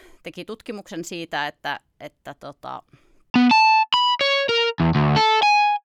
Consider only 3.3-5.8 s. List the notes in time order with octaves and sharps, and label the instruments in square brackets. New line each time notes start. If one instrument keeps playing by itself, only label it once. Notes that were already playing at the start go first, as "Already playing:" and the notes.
[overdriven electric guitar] B3
A5
B5
C#5
A#4
E2
D2
A4
G#5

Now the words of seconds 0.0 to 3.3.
teki tutkimuksen siitä, että, että tota,